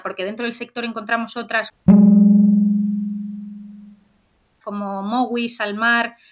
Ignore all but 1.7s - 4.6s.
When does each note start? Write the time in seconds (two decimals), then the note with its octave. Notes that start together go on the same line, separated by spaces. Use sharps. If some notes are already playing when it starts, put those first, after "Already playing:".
1.88 F#3 G#3